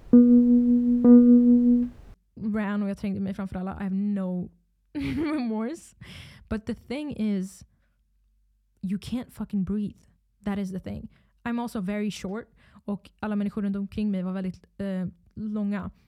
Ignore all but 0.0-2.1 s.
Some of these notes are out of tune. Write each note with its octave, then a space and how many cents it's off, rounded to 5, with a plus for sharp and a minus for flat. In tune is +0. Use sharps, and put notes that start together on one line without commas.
B3 -30
B3 -30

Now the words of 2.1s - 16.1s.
ran och jag trängde mig framför alla. I have no remorse. But the thing is, you can't fucking breathe. That is the thing. I'm also very short och alla människor runt omkring mig var väldigt uh, långa.